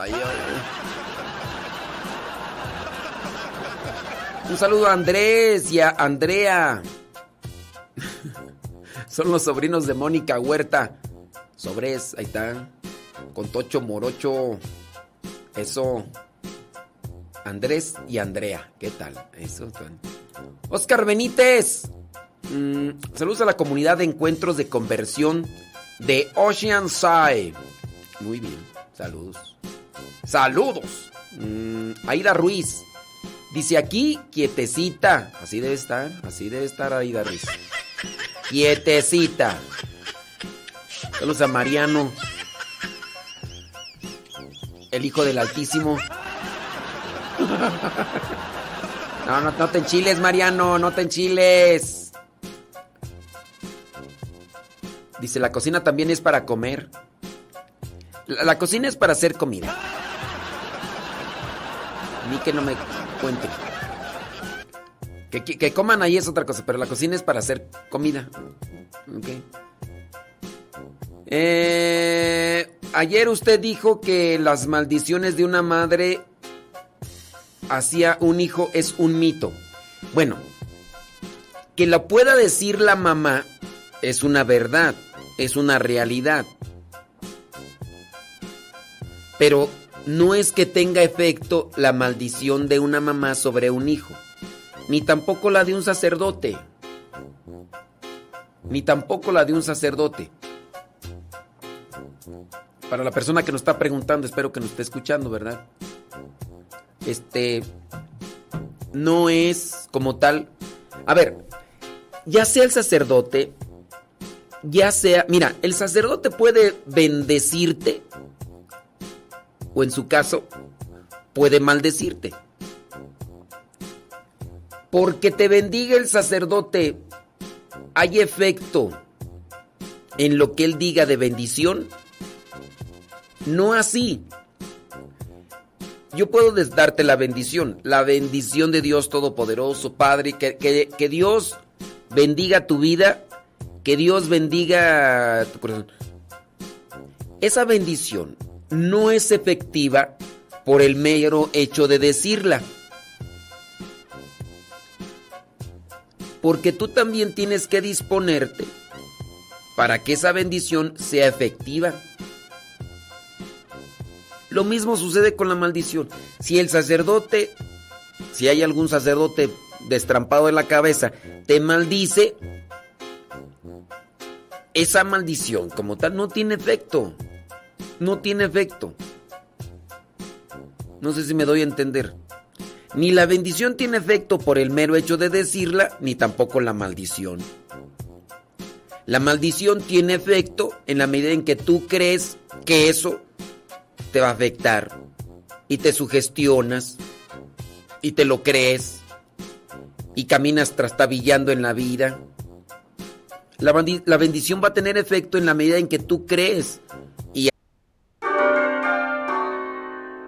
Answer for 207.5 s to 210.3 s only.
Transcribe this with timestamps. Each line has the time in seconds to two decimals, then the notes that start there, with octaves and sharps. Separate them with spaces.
208.22 D4 F#4 G4 A4
208.38 C4 A#4 F#5 B5
208.54 A#4 C5 A5
208.83 D5 F5 G5 A5
209.28 A3 D#4 F#4 A4